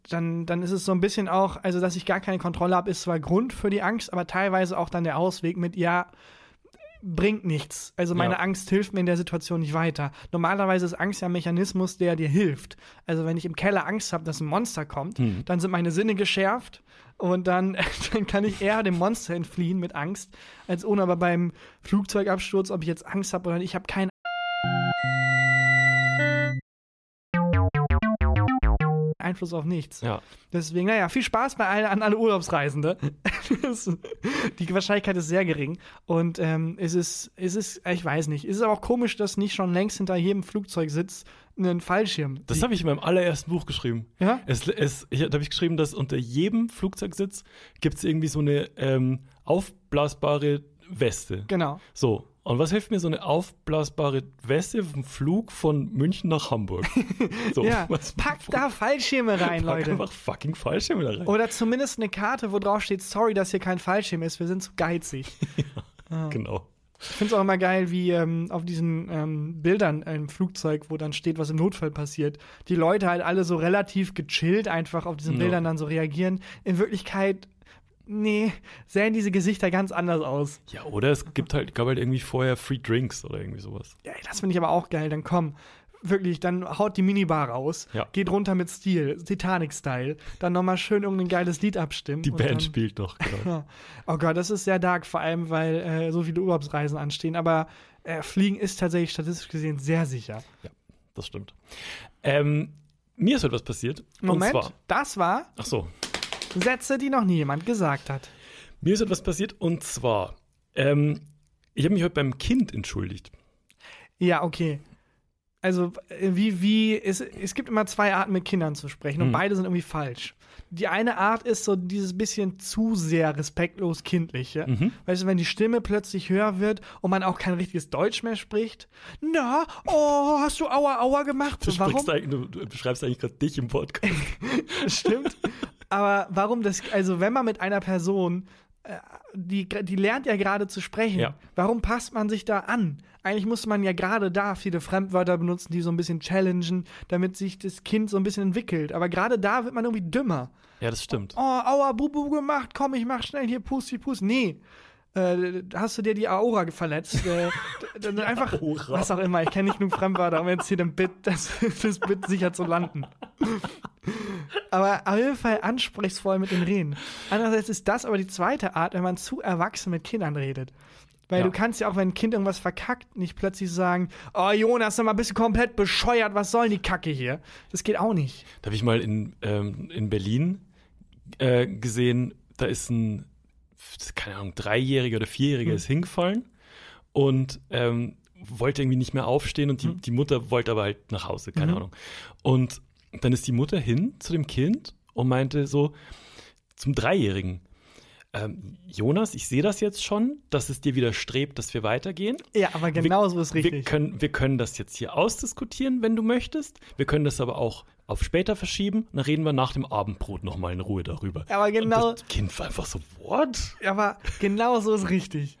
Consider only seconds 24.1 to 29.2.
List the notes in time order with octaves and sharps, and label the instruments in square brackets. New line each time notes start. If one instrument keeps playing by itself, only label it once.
[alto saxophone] F5
[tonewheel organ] C3 F3 G5
[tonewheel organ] C3 [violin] B6
[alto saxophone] D4
[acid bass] F3
F#2
D3
D#2
A3
D2
G#2
C4
A1
D#3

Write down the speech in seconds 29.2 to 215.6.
Einfluss auf nichts. Ja. Deswegen, naja, viel Spaß bei allen, an alle Urlaubsreisende. Die Wahrscheinlichkeit ist sehr gering. Und ähm, es ist, es ist, ich weiß nicht, es ist aber auch komisch, dass nicht schon längst hinter jedem Flugzeug sitzt ein Fallschirm. Das habe ich in meinem allerersten Buch geschrieben. Ja? Es, es, ich, da habe ich geschrieben, dass unter jedem Flugzeugsitz gibt es irgendwie so eine ähm, aufblasbare Weste. Genau. So. Und was hilft mir so eine aufblasbare Weste dem Flug von München nach Hamburg? So, Ja, was, packt da Fallschirme rein, pack Leute. einfach fucking Fallschirme da rein. Oder zumindest eine Karte, wo drauf steht, sorry, dass hier kein Fallschirm ist, wir sind zu geizig. Genau. Ich finde es auch immer geil, wie ähm, auf diesen ähm, Bildern im Flugzeug, wo dann steht, was im Notfall passiert, die Leute halt alle so relativ gechillt einfach auf diesen Ja. Bildern dann so reagieren. In Wirklichkeit, nee, sehen diese Gesichter ganz anders aus. Ja, oder es gibt halt, gab halt irgendwie vorher Free Drinks oder irgendwie sowas. Ja, das finde ich aber auch geil. Dann komm, wirklich, dann haut die Minibar raus, Ja. geht runter mit Stil, Titanic-Style, dann nochmal schön irgendein geiles Lied abstimmen. Die Band dann, spielt noch, genau. Ja. Oh Gott, das ist sehr dark, vor allem, weil äh, so viele Urlaubsreisen anstehen. Aber äh, Fliegen ist tatsächlich statistisch gesehen sehr sicher. Ja, das stimmt. Ähm, mir ist etwas passiert. Moment, Und zwar, das war ach so, Sätze, die noch nie jemand gesagt hat. mir ist etwas passiert und zwar, ähm, ich habe mich heute beim Kind entschuldigt. Ja, okay. Also, äh, wie, wie, es, es gibt immer zwei Arten, mit Kindern zu sprechen und Mhm. beide sind irgendwie falsch. Die eine Art ist so dieses bisschen zu sehr respektlos kindliche. Mhm. Weißt du, wenn die Stimme plötzlich höher wird und man auch kein richtiges Deutsch mehr spricht. Na, oh, hast du Aua Aua gemacht? Du, Warum? du, du beschreibst eigentlich gerade dich im Podcast. Stimmt. Aber warum das, also wenn man mit einer Person, äh, die, die lernt ja gerade zu sprechen, Ja. warum passt man sich da an? Eigentlich muss man ja gerade da viele Fremdwörter benutzen, die so ein bisschen challengen, damit sich das Kind so ein bisschen entwickelt. Aber gerade da wird man irgendwie dümmer. Ja, das stimmt. Oh, aua, Bubu gemacht, komm, ich mach schnell hier Pusti Pust. Nee. Äh, hast du dir die Aura verletzt? äh, d- d- einfach, Aura. was auch immer. Ich kenne nicht genug Fremdwörter, um jetzt hier den Bit, das, das Bit sicher zu landen. Aber auf jeden Fall ansprechsvoll mit dem Reden. Andererseits ist das aber die zweite Art, wenn man zu erwachsen mit Kindern redet. Weil Ja. du kannst ja auch, wenn ein Kind irgendwas verkackt, nicht plötzlich sagen, oh Jonas, sag mal, bist du komplett bescheuert, was soll die Kacke hier? Das geht auch nicht. Da habe ich mal in, ähm, in Berlin äh, gesehen, da ist ein, keine Ahnung, Dreijähriger oder Vierjähriger Hm. ist hingefallen und ähm, wollte irgendwie nicht mehr aufstehen und die, Hm. die Mutter wollte aber halt nach Hause, keine Mhm. Ahnung. Und dann ist die Mutter hin zu dem Kind und meinte so zum Dreijährigen, ähm, Jonas, ich sehe das jetzt schon, dass es dir widerstrebt, dass wir weitergehen. Ja, aber genau so ist Wir richtig. können, wir können das jetzt hier ausdiskutieren, wenn du möchtest. Wir können das aber auch auf später verschieben. Dann reden wir nach dem Abendbrot nochmal in Ruhe darüber. Aber genau- Und das Kind war einfach so, what? Aber genau so ist richtig.